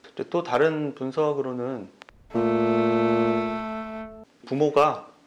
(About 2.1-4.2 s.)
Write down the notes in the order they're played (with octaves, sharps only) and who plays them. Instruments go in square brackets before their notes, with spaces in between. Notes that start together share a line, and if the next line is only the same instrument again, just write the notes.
[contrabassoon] A#2 [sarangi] A3